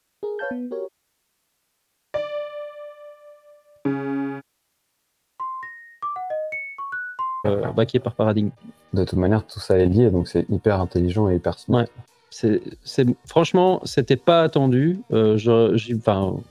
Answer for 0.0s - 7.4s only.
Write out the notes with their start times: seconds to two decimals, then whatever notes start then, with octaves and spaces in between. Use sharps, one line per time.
0.23 G#4 A#4
0.39 B4 C#5 F5 A5 G6
0.51 B3
0.71 F#4 G4 A#4 C#5
2.14 D5
3.85 C#3
5.40 C6
5.63 A#6
6.02 D6
6.16 F#5
6.30 D#5
6.52 C#7
6.78 C#6
6.92 F#6
7.19 C6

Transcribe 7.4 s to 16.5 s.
backé par Paradigm. De toute manière, tout ça est lié, donc c'est hyper intelligent et hyper smart. C'est, franchement, c'était pas attendu. Euh, je, enfin,